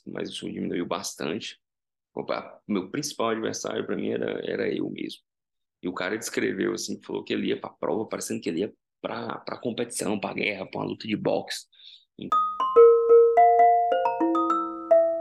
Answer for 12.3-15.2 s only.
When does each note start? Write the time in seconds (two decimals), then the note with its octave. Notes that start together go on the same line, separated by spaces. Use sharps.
12.32 D#6
12.60 C6
12.76 A#4
13.09 A#4
13.37 F5
13.59 F5
13.92 C5
14.05 A#5
14.20 E4
14.35 D#6
14.50 E6
14.91 E5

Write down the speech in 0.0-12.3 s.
mas isso diminuiu bastante. O meu principal adversário para mim era, era eu mesmo. E o cara descreveu assim, falou que ele ia para prova, parecendo que ele ia para competição, para guerra, para uma luta de boxe em